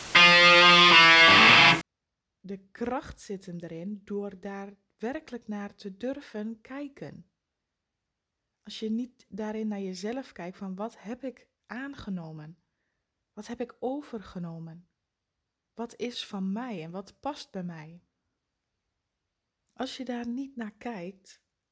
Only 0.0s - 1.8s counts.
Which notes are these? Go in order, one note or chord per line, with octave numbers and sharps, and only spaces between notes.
F3
E3
G2
A2
A#2
C#3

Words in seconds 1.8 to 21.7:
de kracht zit hem erin door daar werkelijk naar te durven kijken. Als je niet daarin naar jezelf kijkt van wat heb ik aangenomen? Wat heb ik overgenomen? Wat is van mij en wat past bij mij? Als je daar niet naar kijkt,